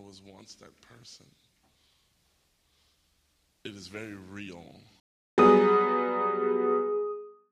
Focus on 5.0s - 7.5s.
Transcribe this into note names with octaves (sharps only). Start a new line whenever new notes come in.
F#3 G3 B3 G#4 D#6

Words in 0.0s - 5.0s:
was once that person. It is very real